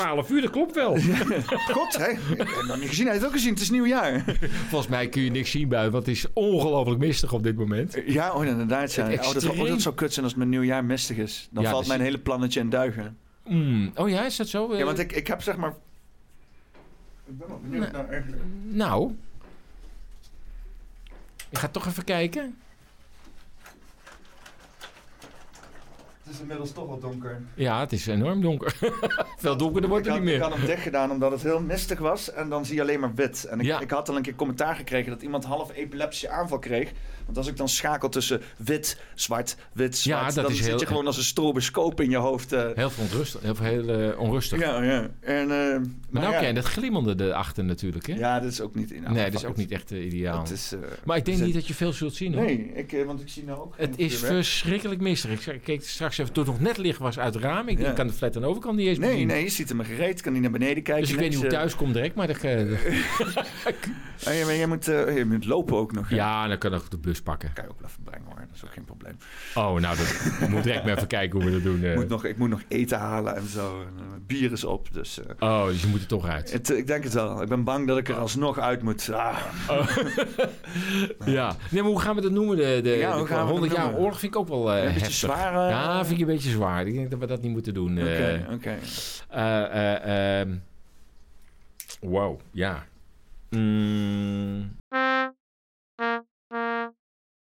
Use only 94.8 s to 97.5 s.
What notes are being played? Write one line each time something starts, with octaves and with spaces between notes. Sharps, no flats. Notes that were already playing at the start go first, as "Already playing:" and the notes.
C4
A#3
A#3